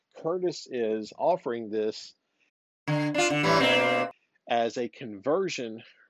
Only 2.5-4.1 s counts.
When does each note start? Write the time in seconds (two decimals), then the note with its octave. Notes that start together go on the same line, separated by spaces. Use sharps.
2.87 D3
3.14 D4 F4
3.30 D3
3.43 A2 E3 G3
3.60 B2 A#3 C4